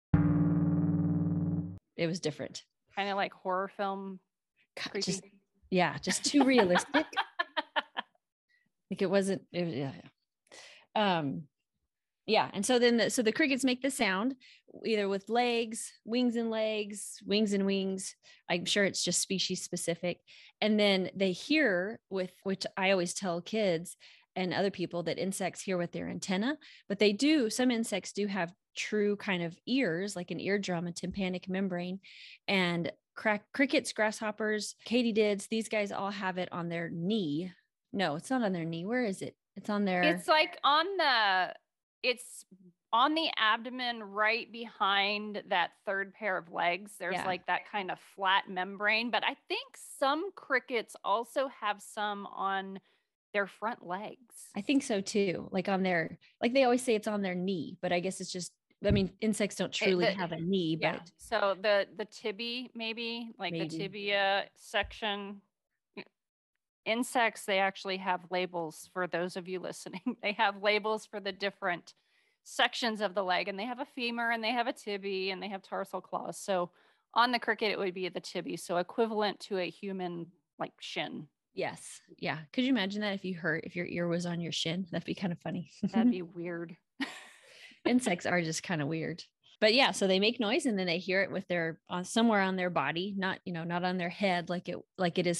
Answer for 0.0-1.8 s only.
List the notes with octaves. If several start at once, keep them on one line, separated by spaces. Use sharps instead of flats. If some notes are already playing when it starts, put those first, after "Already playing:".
G2 D#3 F3 D4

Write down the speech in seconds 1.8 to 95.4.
it was different. Kind of like horror film. God, just, yeah, just too realistic. Like it wasn't, it yeah, yeah. Um, yeah. And so then, the, so the crickets make the sound either with legs, wings and legs, wings and wings. I'm sure it's just species specific. And then they hear with, which I always tell kids and other people that insects hear with their antenna, but they do, some insects do have true kind of ears, like an eardrum, a tympanic membrane. And crack crickets, grasshoppers, katydids, these guys all have it on their knee no, it's not on their knee. Where is it? It's on their. It's like on the. It's on the abdomen, right behind that third pair of legs. There's yeah. like that kind of flat membrane, but I think some crickets also have some on their front legs. I think so too. Like on their, like they always say it's on their knee, but I guess it's just I mean, insects don't truly the, have a knee, but yeah. so the the tibia, maybe like maybe. the tibia section insects they actually have labels for those of you listening. They have labels for the different sections of the leg and they have a femur and they have a tibia and they have tarsal claws. So on the cricket it would be the tibia so equivalent to a human like shin. Yes. Yeah. Could you imagine that if you hurt if your ear was on your shin? That'd be kind of funny. That'd be weird. Insects are just kind of weird but yeah, so they make noise and then they hear it with their on somewhere on their body, not you know not on their head like it like it is